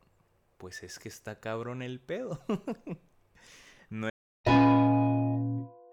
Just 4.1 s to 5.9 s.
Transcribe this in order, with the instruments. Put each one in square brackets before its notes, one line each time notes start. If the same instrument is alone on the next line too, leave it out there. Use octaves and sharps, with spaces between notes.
[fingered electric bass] A#2 C4 C#4 [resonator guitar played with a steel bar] F4 B4 [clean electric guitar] D#5 G#5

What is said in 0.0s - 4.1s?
pues es que está cabrón el pedo. no